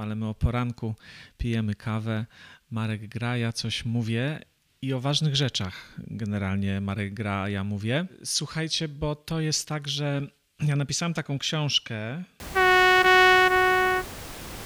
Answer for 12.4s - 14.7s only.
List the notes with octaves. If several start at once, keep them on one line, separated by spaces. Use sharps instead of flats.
F#4
F#4
F#4